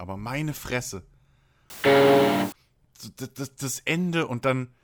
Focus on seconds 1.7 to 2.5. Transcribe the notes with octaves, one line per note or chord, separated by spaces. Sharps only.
G2 A#2 C#3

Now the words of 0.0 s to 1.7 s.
Aber meine Fresse.